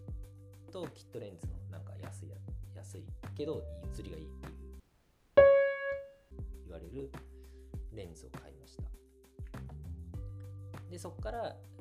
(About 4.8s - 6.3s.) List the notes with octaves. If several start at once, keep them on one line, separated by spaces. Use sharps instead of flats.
C#5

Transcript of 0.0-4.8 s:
とキットレンズのなんか安い安いけど写りがいいって